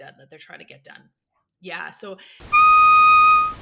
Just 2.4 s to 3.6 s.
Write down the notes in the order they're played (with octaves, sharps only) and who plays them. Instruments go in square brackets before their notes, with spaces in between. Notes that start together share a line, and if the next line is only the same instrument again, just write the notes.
[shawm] D#6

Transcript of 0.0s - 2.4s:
done that they're trying to get done. Yeah. So